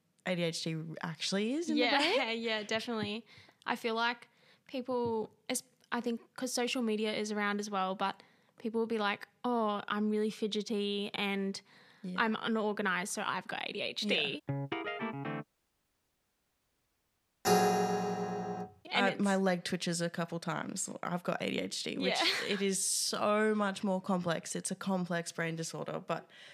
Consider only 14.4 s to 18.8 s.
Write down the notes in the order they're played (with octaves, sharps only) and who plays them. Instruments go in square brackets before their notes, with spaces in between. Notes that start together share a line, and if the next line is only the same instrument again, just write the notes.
[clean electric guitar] C#3
E4 G4 G#4 A#4 F5 F#5
G#4 A#4 D#5 F5
A3 A#3 E4 G4 A4
C#3
D3 E3 A3 C4
[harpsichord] A#1 F2 F#3 F4 G#4